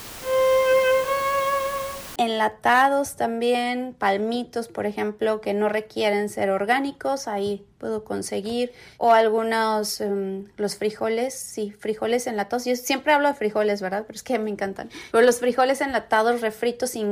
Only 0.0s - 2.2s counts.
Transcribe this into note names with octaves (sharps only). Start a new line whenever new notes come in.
C5
C#5